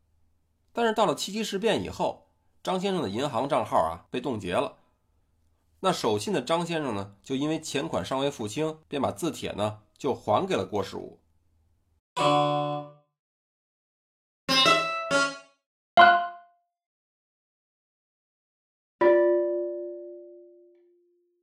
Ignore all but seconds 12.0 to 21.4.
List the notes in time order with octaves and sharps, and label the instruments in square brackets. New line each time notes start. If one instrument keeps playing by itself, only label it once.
[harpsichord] D3 F#4 B4
[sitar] C4
E5
C#4
[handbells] F5 C6 F#6
[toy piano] F4 [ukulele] D5